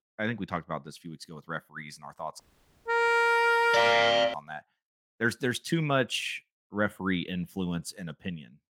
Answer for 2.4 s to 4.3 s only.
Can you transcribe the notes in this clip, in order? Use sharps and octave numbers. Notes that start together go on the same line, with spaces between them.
A#4
D5 F5